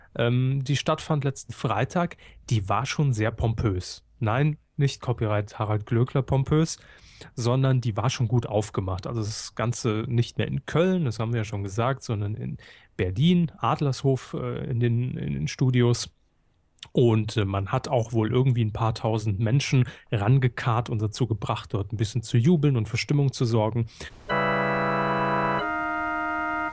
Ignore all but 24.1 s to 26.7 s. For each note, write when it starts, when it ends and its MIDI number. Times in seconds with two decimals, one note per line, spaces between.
24.29 25.59 49
24.29 25.59 55
24.29 25.59 64
24.29 25.59 71
24.29 25.59 83
24.29 25.59 88
25.60 26.68 63
25.60 26.68 77